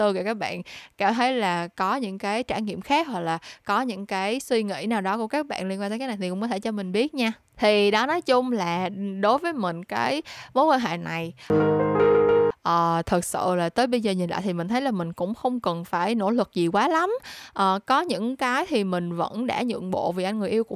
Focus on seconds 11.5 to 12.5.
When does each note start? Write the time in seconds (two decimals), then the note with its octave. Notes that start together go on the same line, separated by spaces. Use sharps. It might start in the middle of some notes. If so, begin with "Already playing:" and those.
Already playing: G#2 D#3 A#4
11.60 A#4
11.79 C5
11.95 G#4
12.00 A#4
12.15 A#4
12.29 A#4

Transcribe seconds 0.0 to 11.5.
tư thì các bạn cảm thấy là có những cái trải nghiệm khác hoặc là có những cái suy nghĩ nào đó của các bạn liên quan tới cái này thì cũng có thể cho mình biết nha thì đó nói chung là đối với mình cái mối quan hệ này